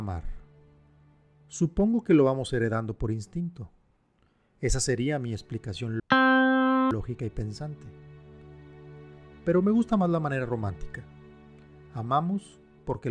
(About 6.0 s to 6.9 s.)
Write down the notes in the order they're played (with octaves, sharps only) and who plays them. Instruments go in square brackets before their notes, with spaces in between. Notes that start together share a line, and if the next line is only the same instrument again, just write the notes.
[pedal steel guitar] C4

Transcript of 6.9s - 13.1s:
lógica y pensante. Pero me gusta más la manera romántica. Amamos porque